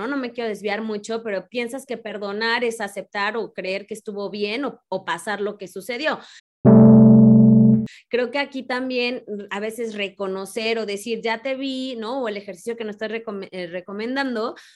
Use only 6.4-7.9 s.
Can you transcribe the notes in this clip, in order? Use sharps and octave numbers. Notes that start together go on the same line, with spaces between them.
C3 G3 A3